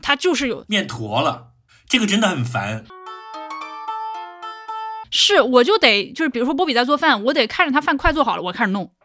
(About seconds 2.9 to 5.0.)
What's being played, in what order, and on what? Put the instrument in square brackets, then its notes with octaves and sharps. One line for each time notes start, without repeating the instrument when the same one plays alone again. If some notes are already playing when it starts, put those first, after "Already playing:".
Already playing: [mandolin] F#4
A4
D#4
C#6
A4 D6
A4
F4
A4
A4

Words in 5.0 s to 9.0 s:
是，我就得就是比如说波比在做饭，我得看着他饭快做好了，我开始弄，